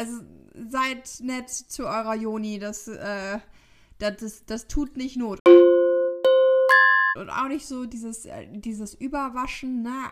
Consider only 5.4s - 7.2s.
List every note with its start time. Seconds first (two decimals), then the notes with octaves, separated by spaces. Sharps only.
5.46 F4 C5
6.25 C5
6.69 C6 G#6 A6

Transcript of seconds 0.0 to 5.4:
also seid nett zu eurer Joni, das, äh, das, das, das tut nicht Not.